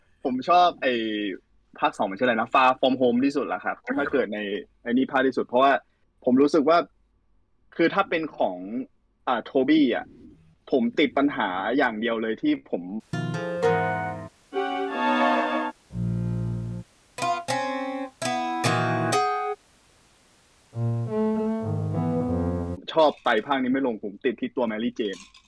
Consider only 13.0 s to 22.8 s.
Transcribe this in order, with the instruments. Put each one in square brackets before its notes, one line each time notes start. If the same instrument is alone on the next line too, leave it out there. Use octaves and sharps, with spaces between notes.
[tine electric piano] B2 D#3 F3 [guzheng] F4
[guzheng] F3 [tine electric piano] E4 G#4 A4
[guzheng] E2 G#2 [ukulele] A#4 [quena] F#5 [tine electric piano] A#5 C6
[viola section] C#4 G4 F#5
B3 D#4 C#5 D#5 F5 A5
[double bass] A#1 F3
[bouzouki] B3 F4
C4 C#4
B3 E4
A#2 D#3 E3 F#4
G#4 F#5 G5
[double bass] A#2
A3
G#2 D#3
E3 B3
F2